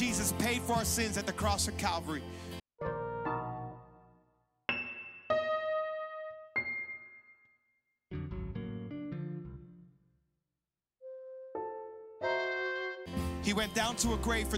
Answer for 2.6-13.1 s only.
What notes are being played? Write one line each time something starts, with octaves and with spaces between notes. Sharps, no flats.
A#1 D#3 A#4 C5 D5
B2 D#4 A5
E7
D#5
C7
F2 D3 F#3
G#1 C#2 F#2 F#3
A2 C#3 F#3 A#3
D4
D3 F3
C2
C5
A4
F#4 C5 D#5 E5 A#5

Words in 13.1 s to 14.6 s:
He went down to a grave for